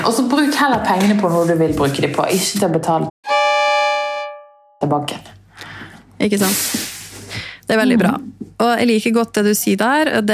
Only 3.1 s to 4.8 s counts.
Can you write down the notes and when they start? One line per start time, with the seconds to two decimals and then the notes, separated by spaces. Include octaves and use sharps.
3.26 D5 G#5